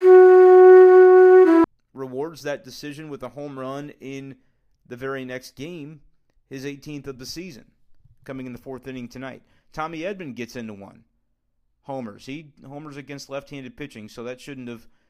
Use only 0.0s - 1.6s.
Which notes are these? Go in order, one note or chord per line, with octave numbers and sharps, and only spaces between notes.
F#4
E4